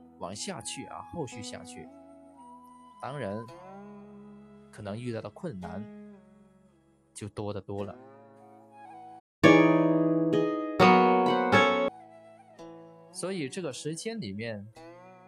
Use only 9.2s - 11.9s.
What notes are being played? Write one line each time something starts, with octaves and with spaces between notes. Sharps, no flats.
E3 D#4 G#4 C#5 D5
G#4 D#5
F#3 A#3 B3
C5 F#5 B5
C#4 A4 C#5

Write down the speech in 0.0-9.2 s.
往下去啊，后续下去，当然可能遇到的困难就多得多了。